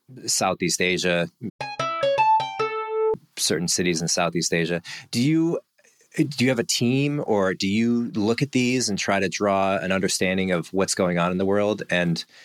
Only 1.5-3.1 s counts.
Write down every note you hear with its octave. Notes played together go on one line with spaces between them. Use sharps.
G#5
E4
C#5
A5
G5
A4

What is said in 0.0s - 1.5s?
Southeast Asia,